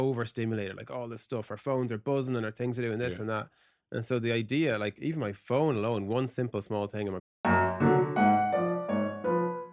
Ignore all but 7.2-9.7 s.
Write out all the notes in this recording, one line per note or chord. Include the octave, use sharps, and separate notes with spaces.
F#2
D3 F#3
G#2 F#5
F3 D5
G#2 C#5
F3 B4